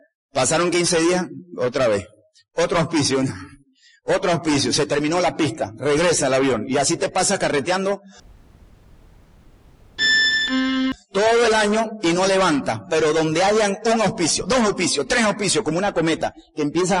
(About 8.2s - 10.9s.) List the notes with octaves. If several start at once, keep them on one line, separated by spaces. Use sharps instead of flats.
A6
C4